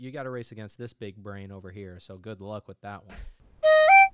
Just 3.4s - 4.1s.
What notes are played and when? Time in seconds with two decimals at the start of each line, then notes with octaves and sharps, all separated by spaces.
3.63 D#5
3.88 G5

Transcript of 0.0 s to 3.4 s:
You got to race against this big brain over here. So, good luck with that one.